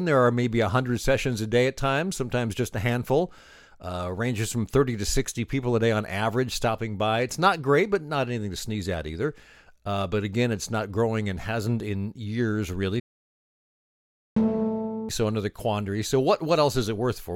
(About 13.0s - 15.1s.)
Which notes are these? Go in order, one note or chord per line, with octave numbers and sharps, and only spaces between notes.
A3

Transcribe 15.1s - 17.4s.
So another quandary. So what what else is it worth for?